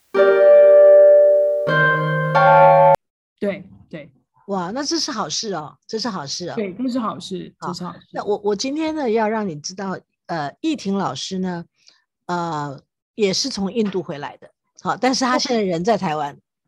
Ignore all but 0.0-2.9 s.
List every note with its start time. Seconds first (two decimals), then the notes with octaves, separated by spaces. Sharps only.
0.14 G4 A#4 D5
1.67 D#3 C5 G6
2.35 C#5 F5 G5 A5